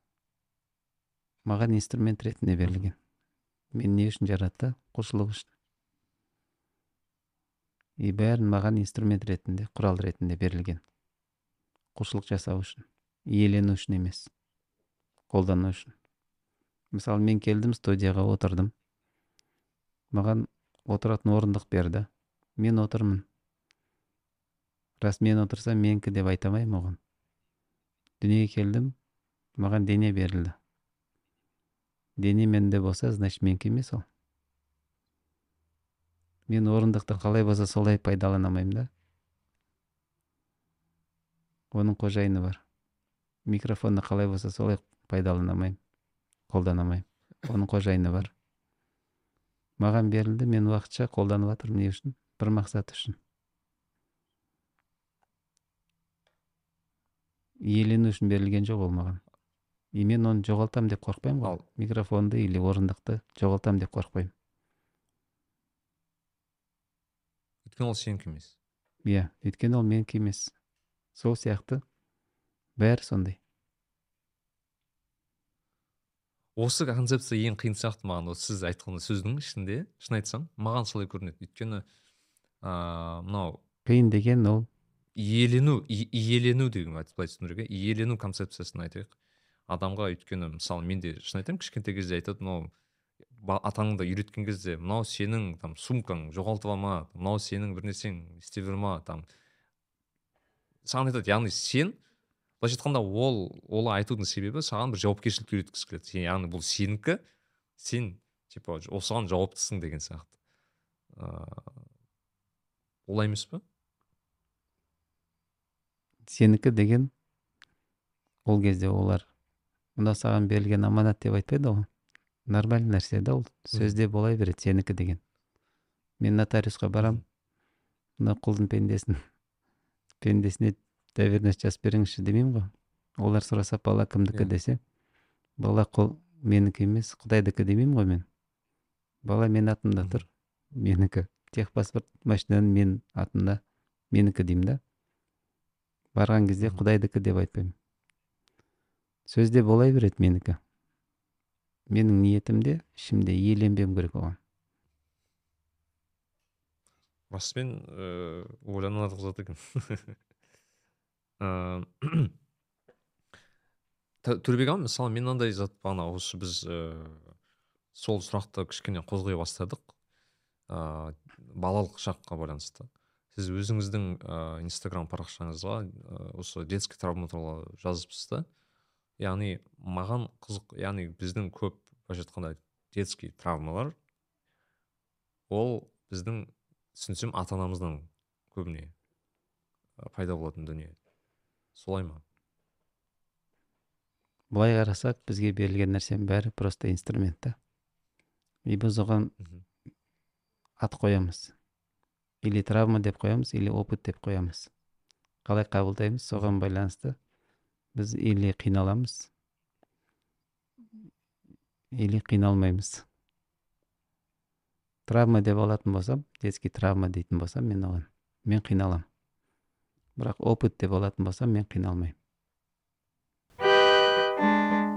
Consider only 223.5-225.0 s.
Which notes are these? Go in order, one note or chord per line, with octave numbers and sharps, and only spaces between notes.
G4 B4 D#5 F#6 G6
G#3 D4